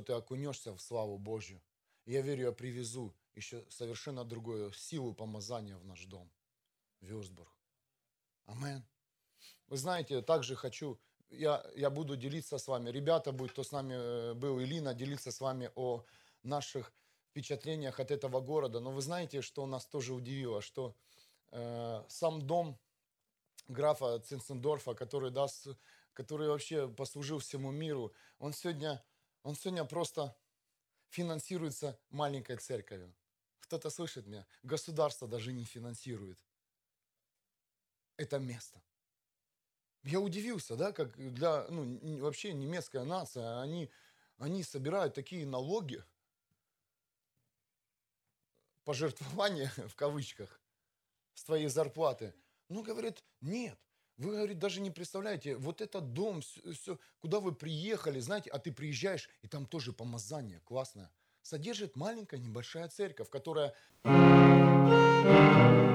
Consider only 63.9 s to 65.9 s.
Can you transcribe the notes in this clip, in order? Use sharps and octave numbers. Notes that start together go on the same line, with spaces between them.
C#3 F3
A#4
D3 D#3 G3
B2